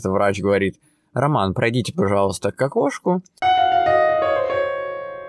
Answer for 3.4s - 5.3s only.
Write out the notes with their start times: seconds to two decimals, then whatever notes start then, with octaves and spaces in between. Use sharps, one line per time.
3.42 F#5
3.58 F5
3.72 F5
3.86 D#5
4.09 D#5
4.22 C#5
4.36 C5
4.50 C#5